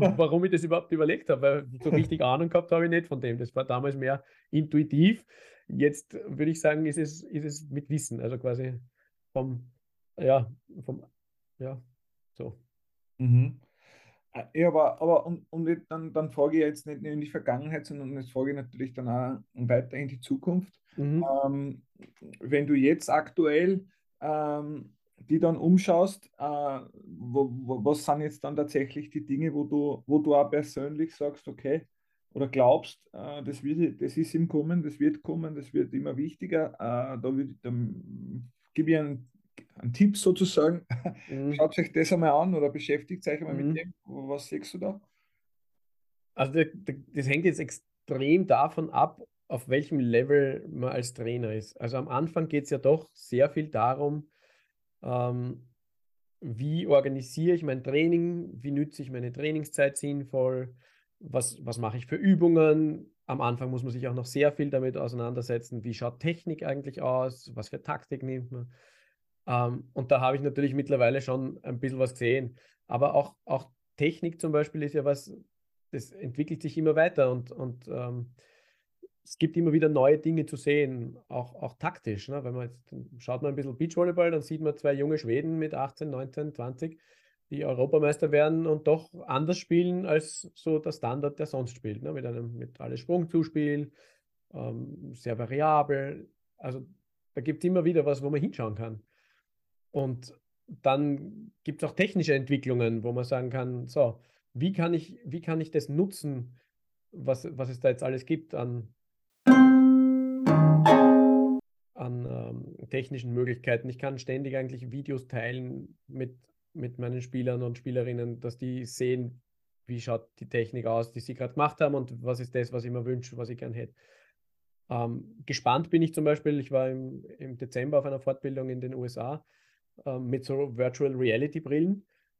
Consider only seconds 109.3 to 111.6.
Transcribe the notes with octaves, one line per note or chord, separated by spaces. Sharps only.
C4 C5
F#2 D#3
C4 G#4 C#5 D#5 G#5 A5